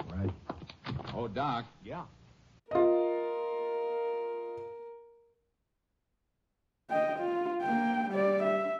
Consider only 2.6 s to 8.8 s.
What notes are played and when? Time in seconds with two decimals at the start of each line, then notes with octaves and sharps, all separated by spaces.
2.71 F4 A#4 D#5
6.90 D#5 G5
7.20 F4
7.62 A#3 G5
8.11 G3 D5
8.44 E5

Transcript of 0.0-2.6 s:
Right. Oh, Doc. Yeah.